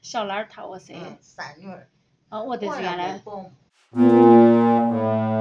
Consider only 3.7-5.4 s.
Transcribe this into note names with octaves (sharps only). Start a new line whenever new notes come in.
A#2 B3
B3
B3
A#3
A2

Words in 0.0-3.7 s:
小兰儿她我谁？三女儿。哦，我得是原来。